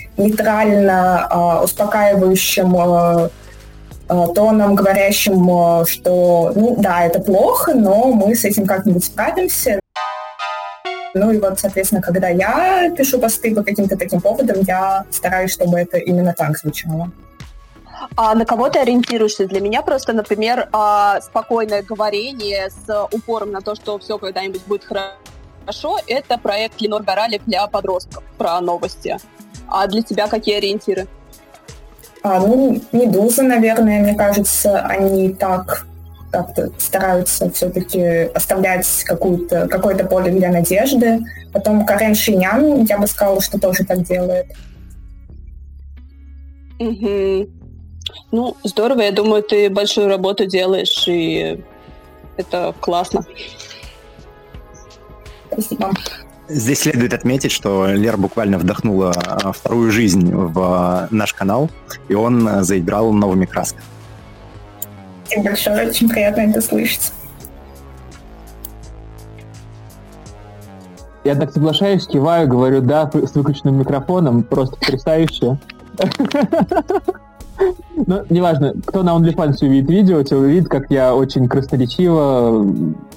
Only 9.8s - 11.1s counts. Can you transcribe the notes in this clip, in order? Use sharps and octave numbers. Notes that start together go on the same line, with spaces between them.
D#5 F#5 G5 A5 B5 C6
D#5 F5 G5 A5 B5 D#6
F#4 F5 C#6